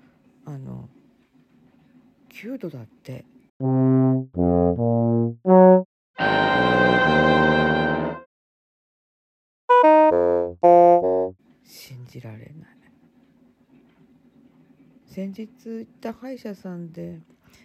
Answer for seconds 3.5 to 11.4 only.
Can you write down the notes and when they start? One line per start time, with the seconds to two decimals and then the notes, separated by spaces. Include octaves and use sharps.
3.62 C3
4.35 F2
4.78 A#2
5.47 F#3
6.20 G#1 E2 F#3 C5 G5
6.52 B1
7.02 D#2
9.70 B4
9.83 D#4
10.11 F2
10.63 F3
11.02 F#2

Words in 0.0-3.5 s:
あの 9度だって